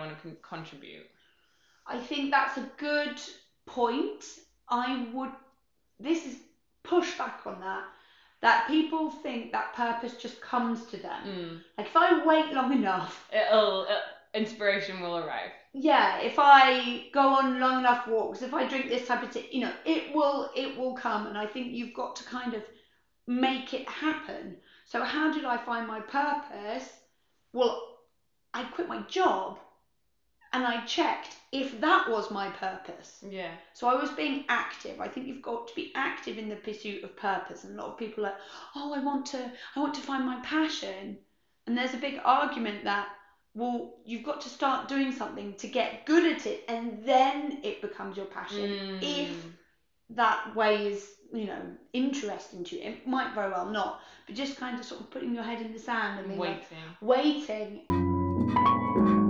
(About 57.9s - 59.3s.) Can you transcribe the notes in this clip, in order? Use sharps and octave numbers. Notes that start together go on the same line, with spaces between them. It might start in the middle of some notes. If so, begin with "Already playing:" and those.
Already playing: F#1 F#2 F3 B5
A#2 G#3 B3 D#4
B5
C#6
G#1 G#2 F#3 A#3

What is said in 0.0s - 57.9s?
want to con- contribute I think that's a good point. I would, this is pushback on that, that people think that purpose just comes to them. mm. Like if I wait long enough, it'll uh, inspiration will arrive yeah, if I go on long enough walks, if I drink this type of tea, you know, it will, it will come. And I think you've got to kind of make it happen. So how did I find my purpose? Well, I quit my job and I checked if that was my purpose. yeah So I was being active. I think you've got to be active in the pursuit of purpose. And a lot of people are, oh, I want to, I want to find my passion. And there's a big argument that, well, you've got to start doing something to get good at it, and then it becomes your passion. If Mm. that way is, you know, interesting to you, it might very well not. But just kind of sort of putting your head in the sand and being like, waiting waiting